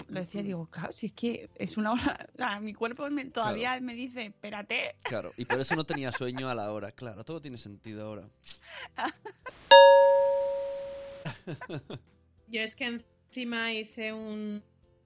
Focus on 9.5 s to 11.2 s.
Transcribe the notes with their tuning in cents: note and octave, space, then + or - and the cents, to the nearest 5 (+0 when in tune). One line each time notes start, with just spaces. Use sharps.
C#5 +0 A#5 +0